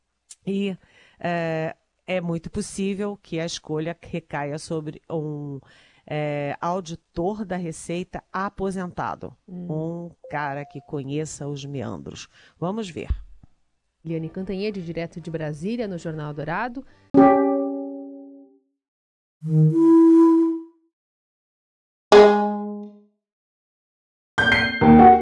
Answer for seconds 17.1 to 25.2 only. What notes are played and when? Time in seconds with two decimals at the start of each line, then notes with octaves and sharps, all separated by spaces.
17.14 C#4 G4
19.43 D#3
19.72 E4
22.12 G#3
24.38 G6
24.52 C7
24.81 D#2
24.99 F#4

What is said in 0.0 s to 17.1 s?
E é, é, muito possível que a escolha recaia sobre um é, auditor da Receita aposentado, hum. um cara que conheça os meandros. Vamos ver. Liane Cantanhede, direto de Brasília, no Jornal Dourado.